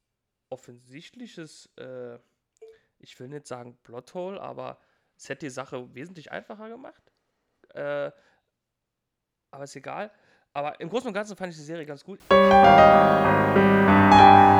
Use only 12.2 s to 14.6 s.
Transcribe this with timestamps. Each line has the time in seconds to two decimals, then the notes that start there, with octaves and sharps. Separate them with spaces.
12.31 G3 C#5
12.51 G5
12.63 G#1 F5
12.78 D#5
12.93 G#1
13.25 G#1
13.56 G3
13.88 G2
14.12 G#5
14.18 G3 G5